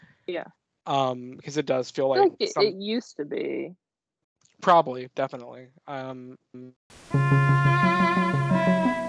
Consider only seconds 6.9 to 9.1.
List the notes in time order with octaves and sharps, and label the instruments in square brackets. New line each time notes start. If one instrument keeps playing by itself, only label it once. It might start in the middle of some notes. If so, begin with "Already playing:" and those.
[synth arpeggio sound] C#3 [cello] F4
[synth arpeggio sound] C#3
C#3
C#3
F#3
F#3
F#3
C#3
[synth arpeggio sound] F#3 [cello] E4
[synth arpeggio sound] F#3
B3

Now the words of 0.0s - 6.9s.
Yeah. Um, because it does feel like, like it, some, it used to be. probably definitely. Um,